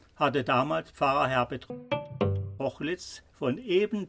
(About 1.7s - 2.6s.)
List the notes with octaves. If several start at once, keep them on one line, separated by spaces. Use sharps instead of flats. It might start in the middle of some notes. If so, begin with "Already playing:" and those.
Already playing: B3
D4
G2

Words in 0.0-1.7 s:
hatte damals Pfarrer Herbert